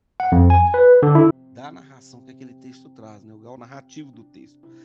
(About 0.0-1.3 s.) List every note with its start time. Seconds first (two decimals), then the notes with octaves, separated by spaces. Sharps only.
0.20 F#5
0.32 F2
0.50 G#5
0.74 B4
1.03 D3
1.15 E4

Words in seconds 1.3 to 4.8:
da narração que aquele texto traz, né? o grau narrativo do texto.